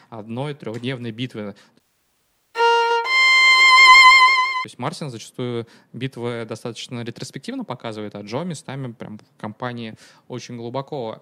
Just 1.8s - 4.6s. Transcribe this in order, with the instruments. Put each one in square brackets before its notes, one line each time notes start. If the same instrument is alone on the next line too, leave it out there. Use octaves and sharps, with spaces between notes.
[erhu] A#4
C6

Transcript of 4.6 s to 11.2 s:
есть Мартин зачастую битвы достаточно ретроспективно показывает, а Джо местами прям в компании очень глубоко